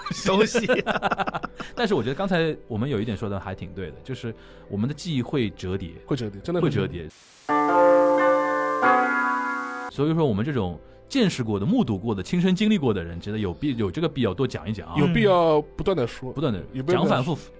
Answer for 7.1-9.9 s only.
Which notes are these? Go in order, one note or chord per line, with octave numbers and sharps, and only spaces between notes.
D3 D5
F3
C5 D5 F#5
B3 C#4 F#4 G#4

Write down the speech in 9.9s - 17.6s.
所以说我们这种见识过的、目睹过的、亲身经历过的人，觉得有必有这个必要多讲一讲啊，有必要不断的说，不断的讲反复